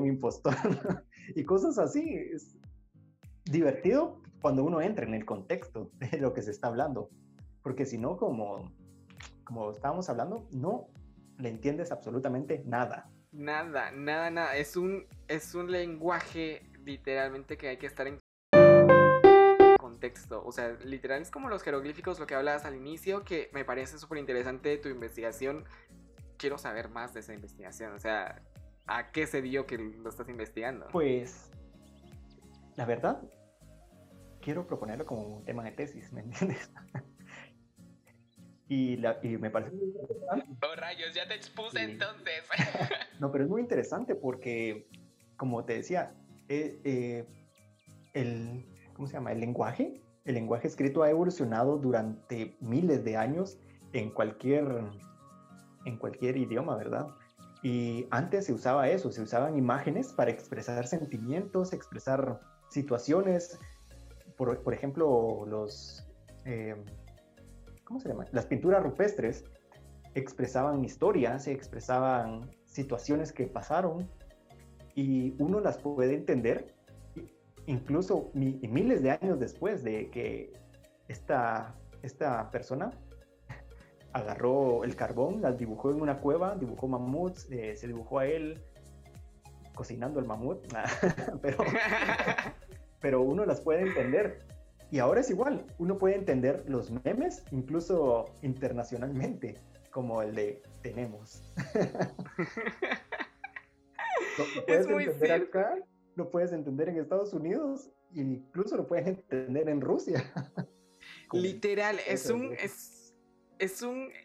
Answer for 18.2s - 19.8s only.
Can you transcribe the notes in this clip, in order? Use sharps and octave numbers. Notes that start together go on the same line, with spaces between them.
G2 D3 F3 D5
C5
G4
G4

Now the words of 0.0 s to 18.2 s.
un impostor y cosas así. Es divertido cuando uno entra en el contexto de lo que se está hablando, porque si no, como, como estábamos hablando, no le entiendes absolutamente nada. Nada, nada, nada. Es un, es un lenguaje literalmente que hay que estar en